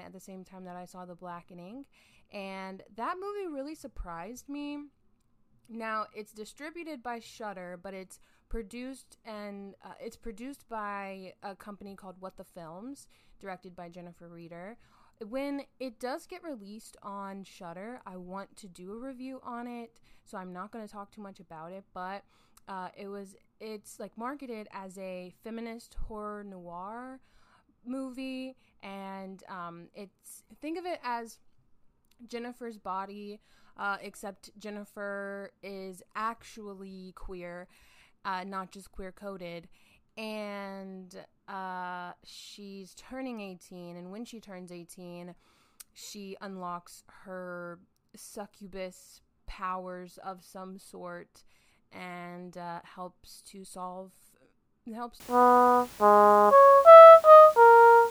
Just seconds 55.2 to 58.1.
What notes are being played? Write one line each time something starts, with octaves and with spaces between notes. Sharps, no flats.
B3
G#3
C#5
E5
D#5
A#4